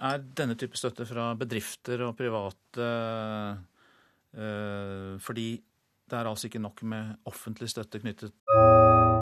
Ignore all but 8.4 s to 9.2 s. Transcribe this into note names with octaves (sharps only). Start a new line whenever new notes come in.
E2 A2 C#5 D#6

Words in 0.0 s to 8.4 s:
er denne type støtte fra bedrifter og private? Eh, fordi det er altså ikke nok med offentlig støtte knyttet